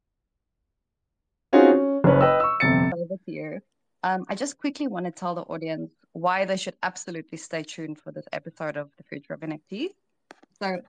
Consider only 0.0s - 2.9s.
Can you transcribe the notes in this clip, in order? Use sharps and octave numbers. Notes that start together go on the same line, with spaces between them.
C4 C#4 D#4 F4 F#4 G#4
C#4
F#1 C#3 C#4 B4
B4 D#5 G5 E6
C#6 E6
G1 F2 C3 A6 C#7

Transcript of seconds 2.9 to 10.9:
over to you, um, I just quickly want to tell the audience why they should absolutely stay tuned for this episode of The Future of NFTs. So,